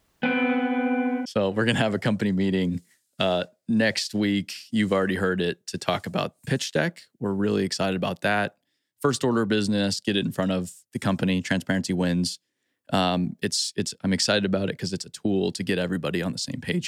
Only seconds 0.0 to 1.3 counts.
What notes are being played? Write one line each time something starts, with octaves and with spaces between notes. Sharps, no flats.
B3 C4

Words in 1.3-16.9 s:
So we're gonna have a company meeting uh, next week. You've already heard it to talk about pitch deck. We're really excited about that. First order of business, get it in front of the company. Transparency wins. Um, it's it's. I'm excited about it because it's a tool to get everybody on the same page